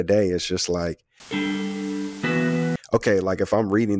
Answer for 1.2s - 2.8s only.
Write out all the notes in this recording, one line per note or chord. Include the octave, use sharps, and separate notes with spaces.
G3 D4 A4
E3 B3 F#4 B4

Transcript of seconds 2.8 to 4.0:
okay, like if I'm reading